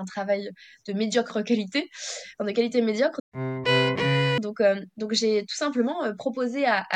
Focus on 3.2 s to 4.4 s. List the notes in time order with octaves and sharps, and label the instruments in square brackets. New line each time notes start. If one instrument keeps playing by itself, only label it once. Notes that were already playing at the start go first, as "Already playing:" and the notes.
[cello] C3
[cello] C3 [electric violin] B4
[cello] C#3 [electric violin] B4